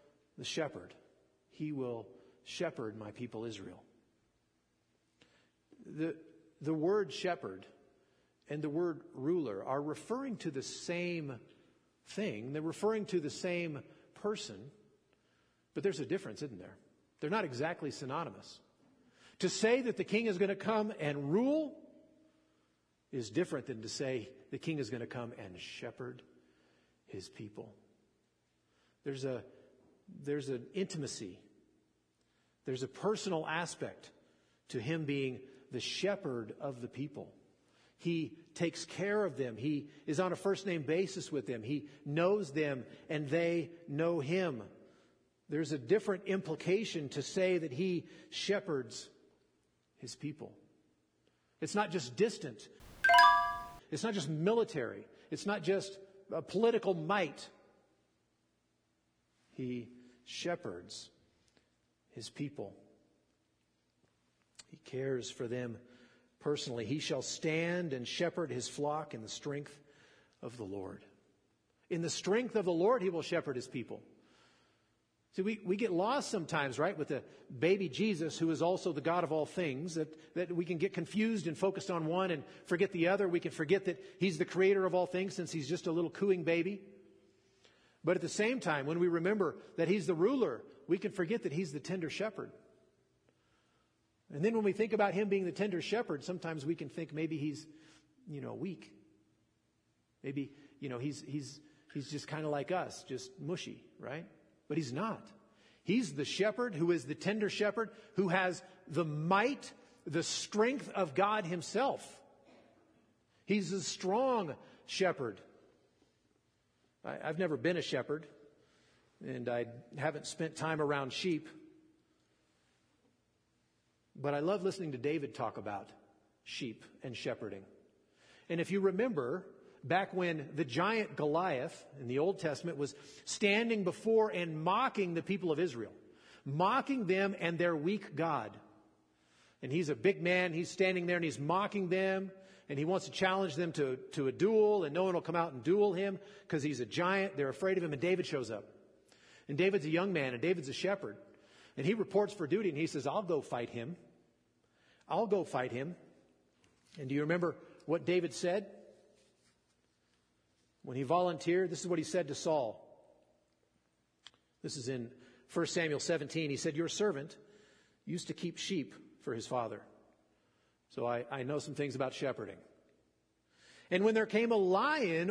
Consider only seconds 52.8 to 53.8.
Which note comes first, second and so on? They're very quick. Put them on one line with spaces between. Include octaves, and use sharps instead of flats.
G6 F5 B5 G#6 D6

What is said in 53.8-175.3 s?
It's not just military. It's not just political might. He shepherds his people. He cares for them personally. He shall stand and shepherd his flock in the strength of the Lord. In the strength of the Lord, he will shepherd his people. See, we, we get lost sometimes, right, with the baby Jesus, who is also the God of all things, that, that we can get confused and focused on one and forget the other. We can forget that he's the creator of all things since he's just a little cooing baby. But at the same time, when we remember that he's the ruler, we can forget that he's the tender shepherd. And then when we think about him being the tender shepherd, sometimes we can think maybe he's, you know, weak. Maybe, you know, he's, he's, he's just kind of like us, just mushy, right? But he's not. He's the shepherd who is the tender shepherd who has the might, the strength of God himself. He's a strong shepherd. I, have never been a shepherd, and I haven't spent time around sheep. But I love listening to David talk about sheep and shepherding. And if you remember, back when the giant Goliath in the Old Testament was standing before and mocking the people of Israel, mocking them and their weak God. And he's a big man, he's standing there and he's mocking them, and he wants to challenge them to, to a duel, and no one will come out and duel him because he's a giant. They're afraid of him, and David shows up. And David's a young man, and David's a shepherd. And he reports for duty, and he says, I'll go fight him. I'll go fight him. And do you remember what David said? When he volunteered, this is what he said to Saul. This is in 1 Samuel 17. He said, Your servant used to keep sheep for his father. So I, I know some things about shepherding. And when there came a lion